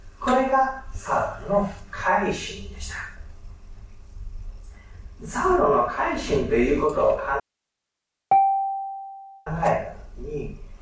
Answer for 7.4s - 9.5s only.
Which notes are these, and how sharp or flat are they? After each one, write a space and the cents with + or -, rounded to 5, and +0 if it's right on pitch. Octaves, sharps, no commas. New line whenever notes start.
G5 -5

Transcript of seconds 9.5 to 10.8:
えたときに、